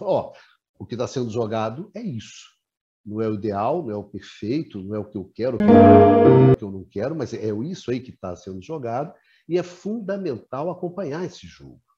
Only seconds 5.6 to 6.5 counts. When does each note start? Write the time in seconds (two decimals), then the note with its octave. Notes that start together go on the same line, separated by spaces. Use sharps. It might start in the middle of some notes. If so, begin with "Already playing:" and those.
Already playing: G#3
5.68 G2 A#3
6.25 C3